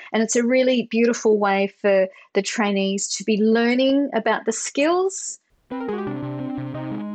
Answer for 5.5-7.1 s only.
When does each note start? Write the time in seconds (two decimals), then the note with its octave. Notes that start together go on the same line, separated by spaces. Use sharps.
5.71 C4 B4
5.80 A#4
5.88 G#3 F#4 G#4
5.98 G4
6.07 C3 D4
6.23 C3
6.40 C4
6.58 C3
6.74 C3 D#4
6.91 G#3